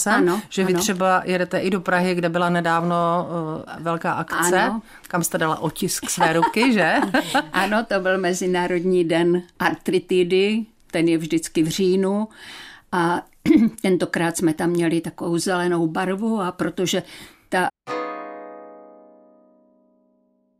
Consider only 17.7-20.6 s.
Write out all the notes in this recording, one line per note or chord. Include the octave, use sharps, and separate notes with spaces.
G3 B3 C#4 D#4 F4 G#4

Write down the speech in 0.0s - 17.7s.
jsem, ano, že vy ano. třeba jedete i do Prahy, kde byla nedávno uh, velká akce, ano. kam jste dala otisk své ruky, že? ano, to byl Mezinárodní den artritidy, ten je vždycky v říjnu a tentokrát jsme tam měli takovou zelenou barvu a protože ta